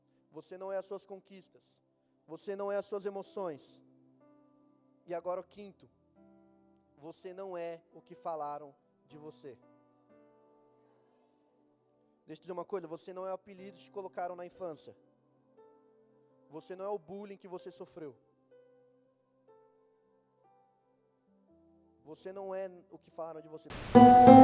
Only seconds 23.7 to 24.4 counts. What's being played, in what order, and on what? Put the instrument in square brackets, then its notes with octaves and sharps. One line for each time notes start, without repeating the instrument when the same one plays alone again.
[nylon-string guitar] B3
C4